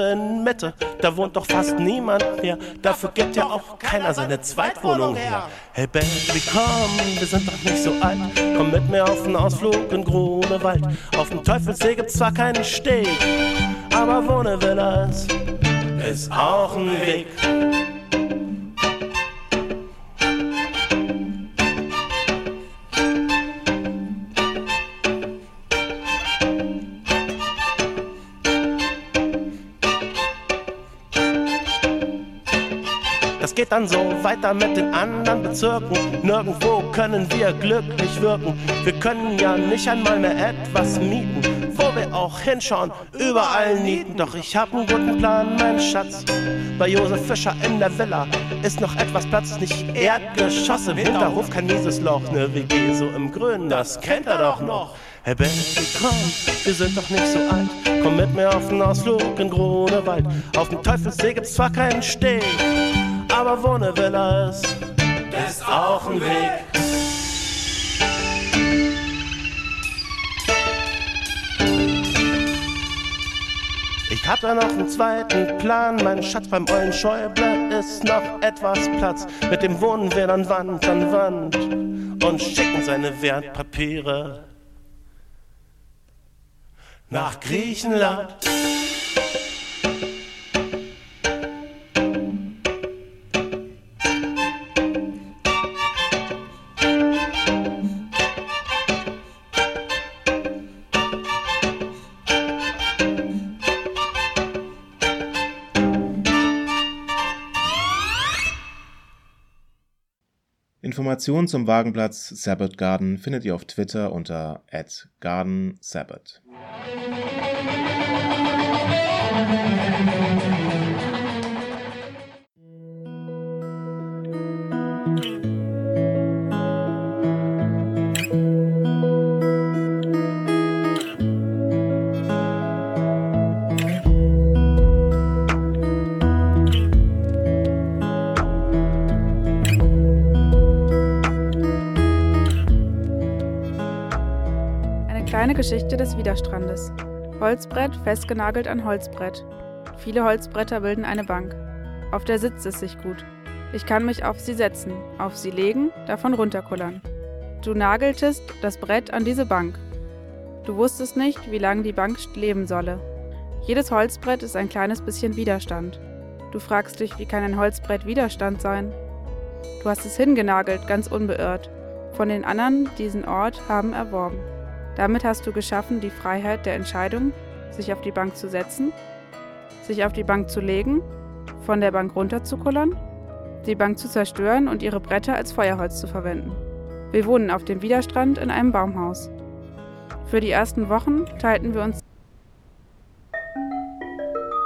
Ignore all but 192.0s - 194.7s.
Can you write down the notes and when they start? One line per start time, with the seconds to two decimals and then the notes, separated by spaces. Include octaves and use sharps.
193.34 E5
193.56 C#4
193.71 F#5
194.01 F4
194.19 D5
194.35 A#4
194.51 D#6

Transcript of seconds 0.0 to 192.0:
in Mitte, da wohnt doch fast niemand mehr. Dafür gibt ja auch keiner seine Zweitwohnung her. Hey Baby, komm, wir sind doch nicht so alt. Komm mit mir auf einen Ausflug in Grunewald. Auf dem Teufelssee gibt's zwar keinen Steg, aber wo ne Villa ist, ist auch ein Weg. Geht dann so weiter mit den anderen Bezirken. Nirgendwo können wir glücklich wirken. Wir können ja nicht einmal mehr etwas mieten, wo wir auch hinschauen, überall nieten. Doch ich hab einen guten Plan, mein Schatz. Bei Josef Fischer in der Villa ist noch etwas Platz, nicht Erdgeschoss im Hinterhof, kein mieses Loch, ne WG so im Grünen, das kennt er doch noch. Hey Baby, komm, wir sind doch nicht so alt. Komm mit mir auf den Ausflug in Grunewald. Auf dem Teufelssee gibt's zwar keinen Steg, aber wo ne Villa ist, ist auch ein Weg. Ich hab da noch einen zweiten Plan. Mein Schatz beim Eulen Schäuble ist noch etwas Platz. Mit dem wohnen wir dann Wand an Wand und schicken seine Wertpapiere nach Griechenland. Informationen zum Wagenplatz Sabbath Garden findet ihr auf Twitter unter @gardensabbath. Geschichte des Widerstrandes. Holzbrett festgenagelt an Holzbrett. Viele Holzbretter bilden eine Bank. Auf der sitzt es sich gut. Ich kann mich auf sie setzen, auf sie legen, davon runterkullern. Du nageltest das Brett an diese Bank. Du wusstest nicht, wie lange die Bank leben solle. Jedes Holzbrett ist ein kleines bisschen Widerstand. Du fragst dich, wie kann ein Holzbrett Widerstand sein? Du hast es hingenagelt, ganz unbeirrt. Von den anderen diesen Ort haben erworben. Damit hast du geschaffen die Freiheit der Entscheidung, sich auf die Bank zu setzen, sich auf die Bank zu legen, von der Bank runterzukullern, die Bank zu zerstören und ihre Bretter als Feuerholz zu verwenden. Wir wohnen auf dem Widerstrand in einem Baumhaus. Für die ersten Wochen teilten wir uns